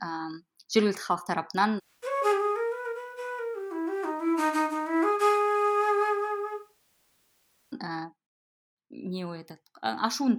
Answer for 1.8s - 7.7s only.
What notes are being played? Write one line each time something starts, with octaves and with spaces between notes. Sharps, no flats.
B4
C#5
G#4
G4
G#4
A#4
B4
A#4
B4
B4
A#4
G4
E4
G4
D#4
E4
D#4
D#4
D#4
E4
G#4
G#4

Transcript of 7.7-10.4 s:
ә, не оятады ашуын